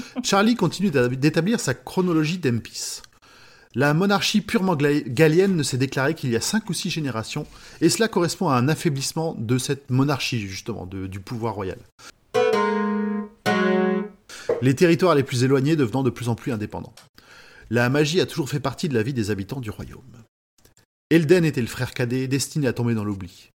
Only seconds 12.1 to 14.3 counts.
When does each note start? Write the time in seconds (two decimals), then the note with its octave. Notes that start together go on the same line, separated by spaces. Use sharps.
12.34 A3 B3
12.53 G#3 A#3
13.46 F#3 G#3